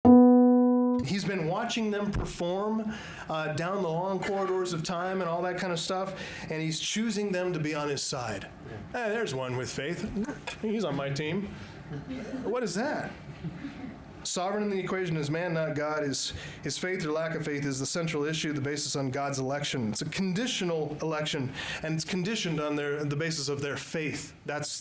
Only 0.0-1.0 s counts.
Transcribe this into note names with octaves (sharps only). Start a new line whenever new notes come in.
B3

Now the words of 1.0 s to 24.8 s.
he's been watching them perform uh, down the long corridors of time and all that kind of stuff, and he's choosing them to be on his side. Hey, there's one with faith. He's on my team. What is that? Sovereign in the equation is man, not God. His, his faith or lack of faith is the central issue, the basis on God's election. It's a conditional election, and it's conditioned on their, the basis of their faith. That's